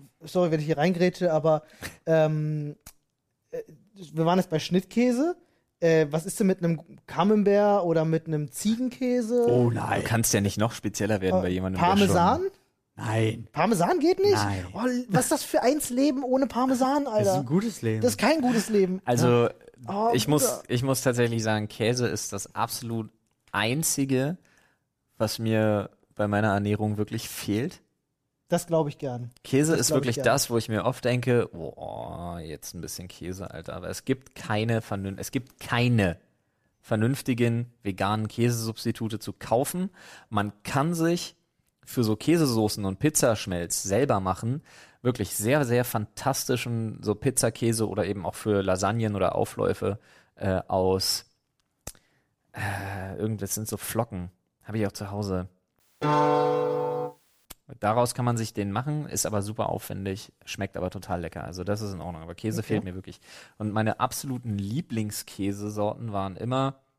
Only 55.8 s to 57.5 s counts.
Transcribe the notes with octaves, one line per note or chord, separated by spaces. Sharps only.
B2 D3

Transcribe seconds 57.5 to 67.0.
Daraus kann man sich den machen, ist aber super aufwendig, schmeckt aber total lecker. Also das ist in Ordnung. Aber Käse Okay. fehlt mir wirklich. Und meine absoluten Lieblingskäsesorten waren immer,